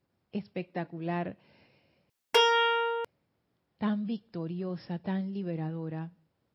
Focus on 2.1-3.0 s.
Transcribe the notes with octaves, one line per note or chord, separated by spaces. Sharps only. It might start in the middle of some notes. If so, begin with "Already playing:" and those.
A#4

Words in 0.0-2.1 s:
espectacular,